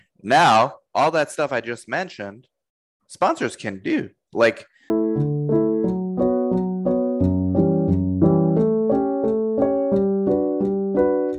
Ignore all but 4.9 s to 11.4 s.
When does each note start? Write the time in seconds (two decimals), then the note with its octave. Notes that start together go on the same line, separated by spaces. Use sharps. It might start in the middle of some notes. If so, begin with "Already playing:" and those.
Already playing: A3 E4
5.16 D3
5.49 A3 E4
5.84 F#3
6.17 B3 F#4 C#5
6.51 F#3
6.85 B3 F#4 C#5
7.20 F#2
7.55 E3 G3 C#4 G4
7.88 F#2
8.22 E3 G3 C#4 G4
8.57 A3
8.90 C#4 G4 C#5
9.24 A3
9.58 C#4 G4 C#5
9.92 G3
10.27 D4 F#4 B4
10.60 G3
10.94 D4 F#4 B4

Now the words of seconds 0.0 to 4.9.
Now, all that stuff I just mentioned, sponsors can do. Like